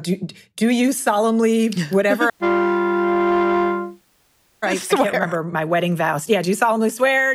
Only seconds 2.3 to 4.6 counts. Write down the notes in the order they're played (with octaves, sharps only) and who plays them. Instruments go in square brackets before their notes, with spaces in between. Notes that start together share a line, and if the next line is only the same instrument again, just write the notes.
[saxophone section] G3 F4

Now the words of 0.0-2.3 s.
Do do you solemnly whatever?